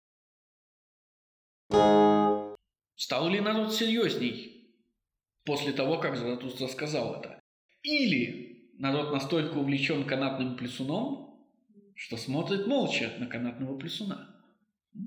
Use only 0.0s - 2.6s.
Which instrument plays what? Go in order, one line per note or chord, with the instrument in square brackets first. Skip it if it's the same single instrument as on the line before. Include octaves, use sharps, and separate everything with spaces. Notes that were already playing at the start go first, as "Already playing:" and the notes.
[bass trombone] G#2 [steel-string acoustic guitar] D#3 G#4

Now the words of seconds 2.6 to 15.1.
Стал ли народ серьезней после того, как Заратустра сказал это? Или народ настолько увлечен канатным плесуном, что смотрит молча на канатного плесуна?